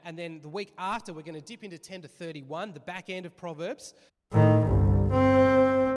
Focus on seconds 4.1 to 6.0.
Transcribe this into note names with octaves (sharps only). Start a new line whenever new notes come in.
A2 D#3
G1 C2
C4